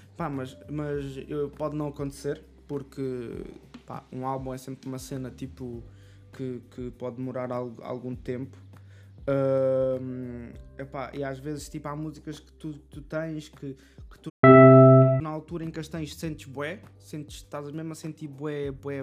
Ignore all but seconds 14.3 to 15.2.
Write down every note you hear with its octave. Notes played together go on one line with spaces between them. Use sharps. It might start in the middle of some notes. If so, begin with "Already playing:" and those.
C3 E5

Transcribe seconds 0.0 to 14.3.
Pá, mas, mas pode não acontecer porque pá, um álbum é sempre uma cena tipo que, que pode demorar algum tempo. Uh, epá, e às vezes tipo, há músicas que tu, tu tens que, que tu